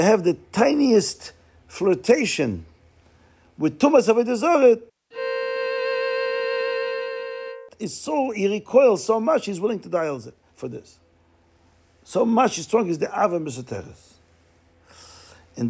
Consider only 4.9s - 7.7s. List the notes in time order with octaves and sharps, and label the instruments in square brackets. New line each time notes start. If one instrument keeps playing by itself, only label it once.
[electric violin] A#4 C5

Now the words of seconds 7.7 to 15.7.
is so, he recoils so much, he's willing to die for this. So much strong is the Ava Mesoteres. And